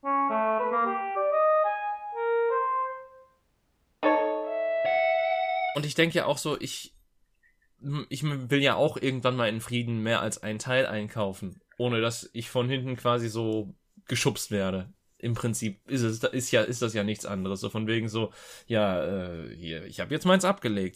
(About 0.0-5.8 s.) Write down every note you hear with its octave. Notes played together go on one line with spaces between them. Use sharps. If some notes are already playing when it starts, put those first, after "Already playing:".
C#4
A3
B4
A#3
G4
D5
D#5
G#5
A#4
C5
D#4 A4 C#5
E5
F#5